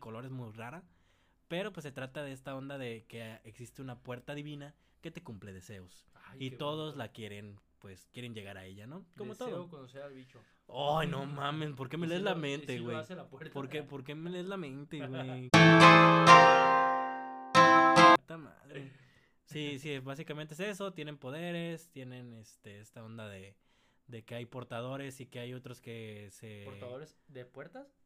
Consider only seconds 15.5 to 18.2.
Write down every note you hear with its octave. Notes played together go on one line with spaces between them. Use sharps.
E3 A3 E4 A4 G5
G#4 A4 B4 C5 D5
C4 F4 G4 A#4 F5
C4 E4
F3 E4 C5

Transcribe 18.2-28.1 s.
Puta madre. Sí, sí, básicamente es eso, tienen poderes, tienen este esta onda de, de que hay portadores y que hay otros que se... ¿Portadores de puertas?